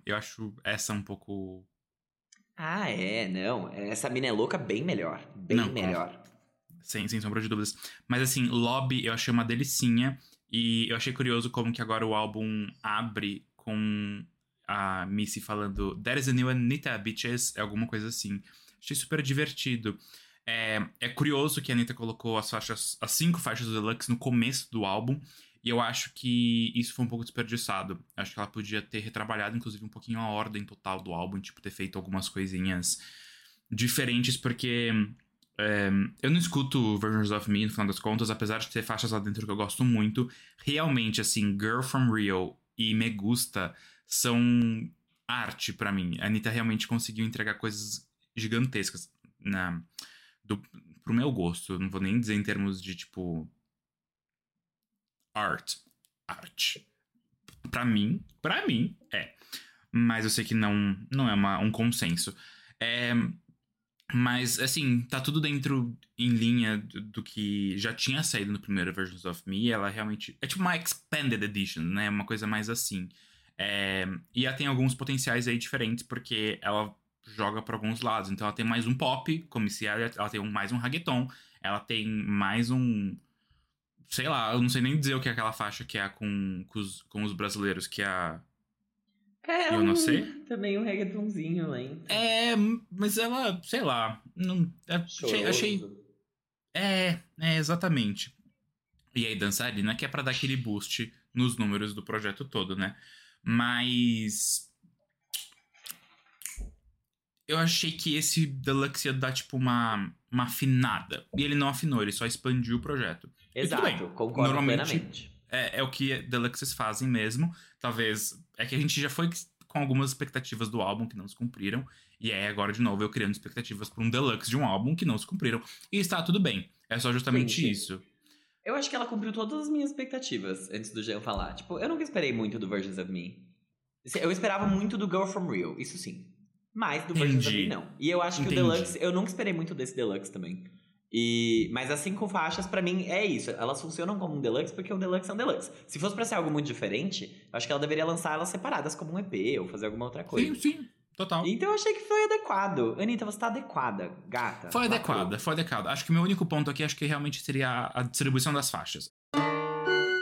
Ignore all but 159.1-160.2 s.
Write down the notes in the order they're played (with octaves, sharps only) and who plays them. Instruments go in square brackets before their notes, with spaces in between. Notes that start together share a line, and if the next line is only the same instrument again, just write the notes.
[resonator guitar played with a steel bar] D#3 D4
[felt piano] F#4 [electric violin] F#6 C7